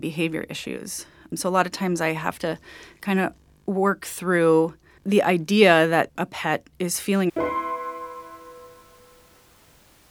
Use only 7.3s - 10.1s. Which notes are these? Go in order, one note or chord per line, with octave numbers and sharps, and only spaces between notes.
E4 B4 C6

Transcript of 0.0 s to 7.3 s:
behavior issues. So a lot of times I have to kind of work through the idea that a pet is feeling